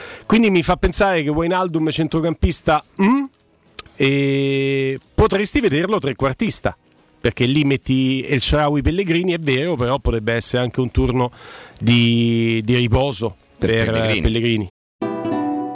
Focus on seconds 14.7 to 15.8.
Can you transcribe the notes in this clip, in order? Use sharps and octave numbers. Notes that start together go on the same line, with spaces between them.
B2 G3 B3 E4 G4
E4
D4 F#4